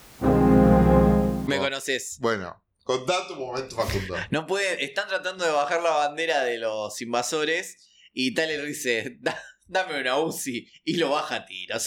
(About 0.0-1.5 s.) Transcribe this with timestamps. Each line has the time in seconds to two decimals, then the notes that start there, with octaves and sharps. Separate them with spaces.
0.21 C2 B2 D#3 F3 G#3 C4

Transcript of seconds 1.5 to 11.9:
Me conoces. Bueno, contá tu momento Facundo. No puede, están tratando de bajar la bandera de los invasores y Tyler dice, "Da- dame una UCI y lo baja a tiros.